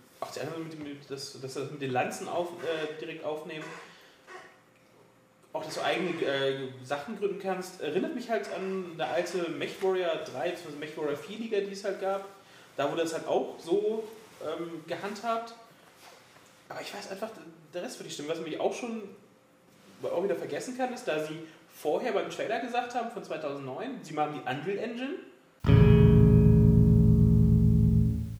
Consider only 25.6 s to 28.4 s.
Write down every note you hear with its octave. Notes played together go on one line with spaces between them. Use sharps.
D#1 A1 C#3